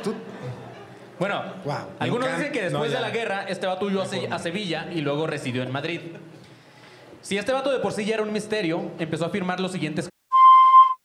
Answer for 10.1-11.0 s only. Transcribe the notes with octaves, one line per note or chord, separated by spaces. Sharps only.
C6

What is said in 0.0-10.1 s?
Tú. Bueno, Wow. algunos dicen que después No, de la guerra, este vato huyó a, Se- a Sevilla y luego residió en Madrid. Si este vato de por sí ya era un misterio, empezó a firmar los siguientes